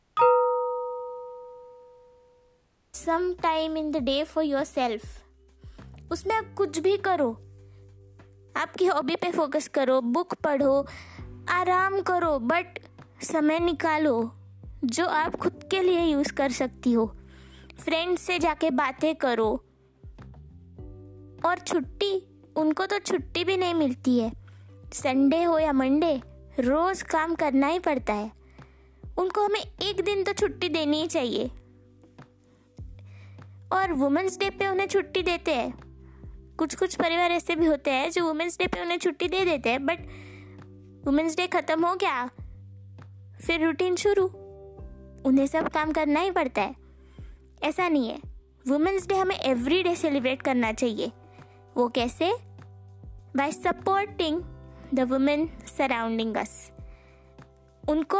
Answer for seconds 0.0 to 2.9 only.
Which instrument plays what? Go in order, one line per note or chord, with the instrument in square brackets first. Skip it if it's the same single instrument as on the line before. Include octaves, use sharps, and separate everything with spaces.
[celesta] B4 A#5 D#6